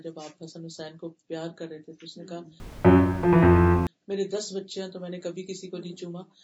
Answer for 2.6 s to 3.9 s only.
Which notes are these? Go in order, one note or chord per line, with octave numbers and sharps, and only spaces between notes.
F#2 F#3
F3
E3
F2 F3